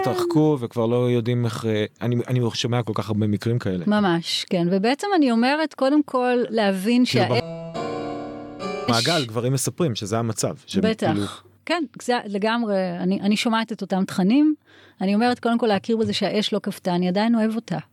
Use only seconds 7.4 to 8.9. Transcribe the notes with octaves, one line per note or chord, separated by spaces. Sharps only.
E3
A2 D3 A#3 F4 F#4
F#3 G3 G4 G#4 D5